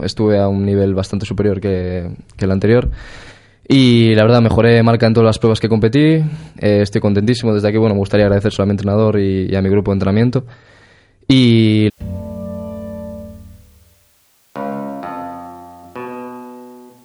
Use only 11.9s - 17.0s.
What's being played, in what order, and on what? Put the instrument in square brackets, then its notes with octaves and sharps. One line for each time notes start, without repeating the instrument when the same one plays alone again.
[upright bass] D1 F#2 [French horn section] A3 B4 D5
[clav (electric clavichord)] C#2
F2
B2